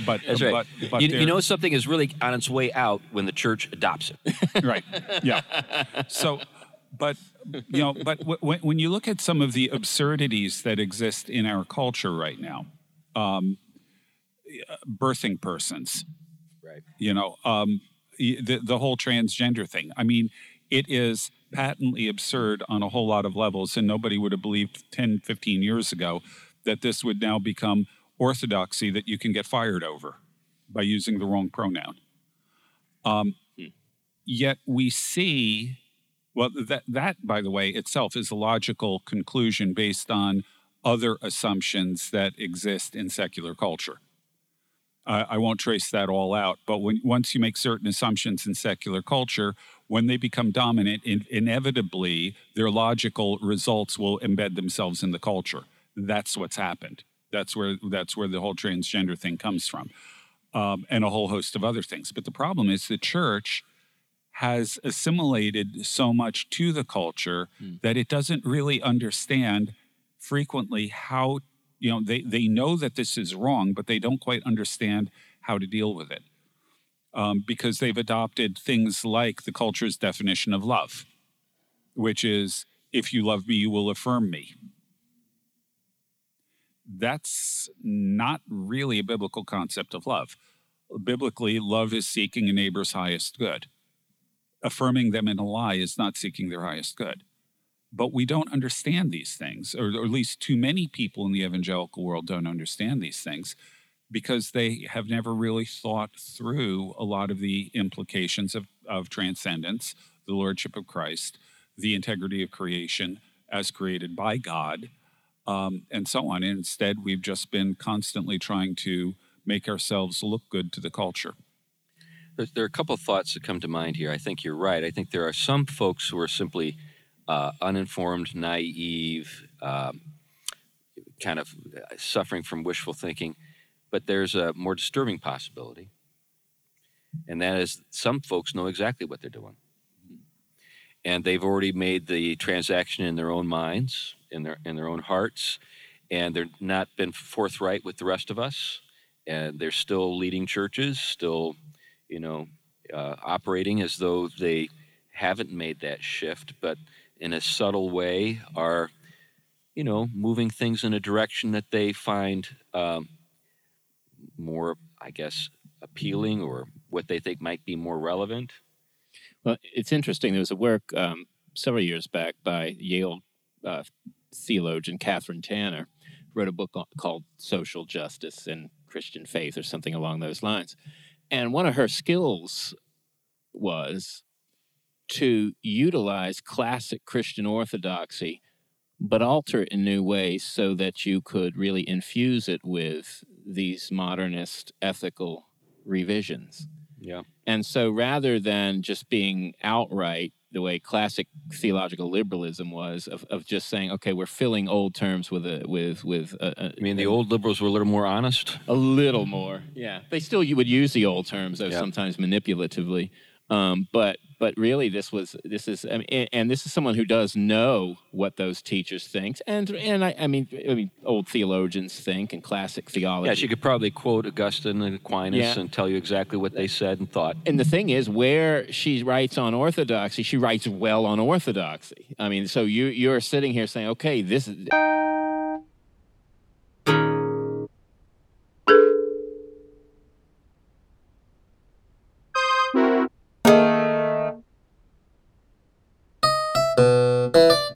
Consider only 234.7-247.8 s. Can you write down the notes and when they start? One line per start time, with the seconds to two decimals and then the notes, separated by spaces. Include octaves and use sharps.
234.71 D#4 G5
236.86 A#2 D#3 C#4 G#4 A#4 B5
238.67 D4 G#4 A4 B4
242.34 C5 C6 D#6 G6
242.74 C4 E4 F#4 A#4
243.45 D#3 A3 A#3 G#4
246.23 D#5
246.55 E5
246.78 B2
247.34 E3
247.50 D5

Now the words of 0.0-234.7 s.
But, That's right. but, but you, you know something is really on its way out when the church adopts it. right yeah so but you know but w- when, when you look at some of the absurdities that exist in our culture right now um, birthing persons Right. you know um, the, the whole transgender thing i mean it is patently absurd on a whole lot of levels and nobody would have believed 10 15 years ago that this would now become orthodoxy that you can get fired over by using the wrong pronoun. Um, hmm. Yet we see well that that by the way itself is a logical conclusion based on other assumptions that exist in secular culture I I won't trace that all out, but when once you make certain assumptions in secular culture, when they become dominant, in, inevitably their logical results will embed themselves in the culture. That's what's happened. That's where that's where the whole transgender thing comes from, um, and a whole host of other things. But the problem is the church has assimilated so much to the culture that it doesn't really understand frequently how you know they, they know that this is wrong but they don't quite understand how to deal with it. Um, because they've adopted things like the culture's definition of love which is if you love me you will affirm me. That's not really a biblical concept of love. Biblically love is seeking a neighbor's highest good. Affirming them in a lie is not seeking their highest good but we don't understand these things, or, or at least too many people in the evangelical world don't understand these things because they have never really thought through a lot of the implications of, of transcendence, the lordship of Christ, the integrity of creation as created by God, um, and so on. And instead, we've just been constantly trying to make ourselves look good to the culture. There, are a couple of thoughts that come to mind here. I think you're right. I think there are some folks who are simply uh, uninformed, naive, um, kind of suffering from wishful thinking. But there's a more disturbing possibility, and that is some folks know exactly what they're doing. And they've already made the transaction in their own minds, in their, in their own hearts, and they're not been forthright with the rest of us. And they're still leading churches, still, you know, uh, operating as though they haven't made that shift, but in a subtle way are you know, moving things in a direction that they find um, more, I guess, appealing or what they think might be more relevant. Well, it's interesting. There was a work um, several years back by Yale uh, theologian Kathryn Tanner, wrote a book called Social Justice and Christian Faith or something along those lines. And one of her skills was to utilize classic Christian orthodoxy, but alter it in new ways so that you could really infuse it with these modernist ethical revisions. Yeah. And so rather than just being outright the way classic theological liberalism was of, of just saying, okay, we're filling old terms with a with with. A, a, I mean, the old liberals were a little more honest. A little more, yeah. They still you would use the old terms, though Yeah. sometimes manipulatively. Um, but but really, this was this is I mean, and, this is someone who does know what those teachers think, and and I, I mean I mean old theologians think and classic theology. Yeah, she could probably quote Augustine and Aquinas Yeah. and tell you exactly what they said and thought. and the thing is, where she writes on orthodoxy, she writes well on orthodoxy. I mean, so you you're sitting here saying, okay, this is.